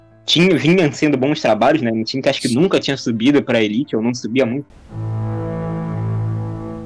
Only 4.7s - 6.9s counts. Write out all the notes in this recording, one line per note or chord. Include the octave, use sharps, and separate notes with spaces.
A1 A2 E3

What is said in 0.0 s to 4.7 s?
tinha, vinha sendo bons trabalhos, né? Um time que acho que nunca tinha subido pra Elite, ou não subia há muito